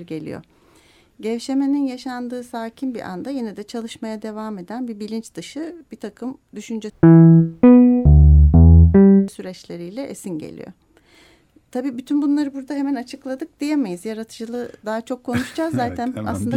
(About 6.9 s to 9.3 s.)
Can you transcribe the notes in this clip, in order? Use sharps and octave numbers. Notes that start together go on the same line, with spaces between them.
E3
B3
D2
E2
G3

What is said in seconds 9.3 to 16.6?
süreçleriyle esin geliyor. Tabii bütün bunları burada hemen açıkladık diyemeyiz. Yaratıcılığı daha çok konuşacağız zaten. evet, hemen aslında